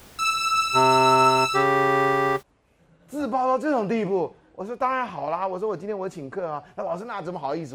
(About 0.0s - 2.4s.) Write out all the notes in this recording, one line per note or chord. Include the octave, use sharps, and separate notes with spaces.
E6
C3
C#3 G4